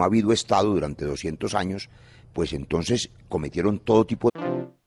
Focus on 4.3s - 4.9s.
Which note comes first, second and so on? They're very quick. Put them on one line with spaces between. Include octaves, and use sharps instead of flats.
E3 D4 F3 C3